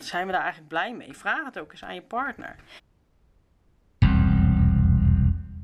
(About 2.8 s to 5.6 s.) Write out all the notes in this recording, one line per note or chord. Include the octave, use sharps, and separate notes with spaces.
E1 C2 F2